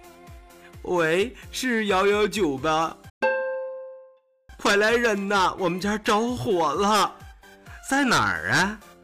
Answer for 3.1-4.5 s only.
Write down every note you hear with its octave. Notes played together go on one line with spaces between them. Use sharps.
C5 A5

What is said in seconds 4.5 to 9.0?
快来人呐，我们家着火了，在哪儿啊？